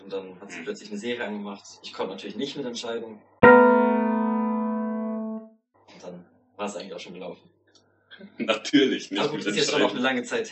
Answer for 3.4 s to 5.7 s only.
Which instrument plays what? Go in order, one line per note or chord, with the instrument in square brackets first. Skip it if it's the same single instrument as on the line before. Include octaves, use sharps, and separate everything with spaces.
[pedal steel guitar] A3 A#5 F6 [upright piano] B3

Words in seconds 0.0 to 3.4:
und dann hat sie Mhm. plötzlich eine Serie angemacht. Ich konnte natürlich nicht mitentscheiden